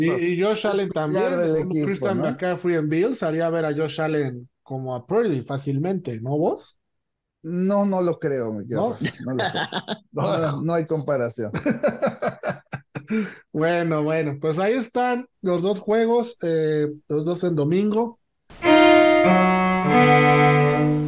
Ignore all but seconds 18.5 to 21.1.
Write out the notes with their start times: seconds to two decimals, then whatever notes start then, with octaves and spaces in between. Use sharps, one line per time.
18.63 D#4 F4
19.24 F#3
19.87 D3 B3